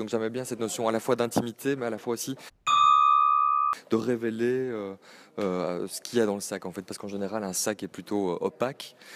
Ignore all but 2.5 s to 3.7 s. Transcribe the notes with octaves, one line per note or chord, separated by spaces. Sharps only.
D6 D#6 D#7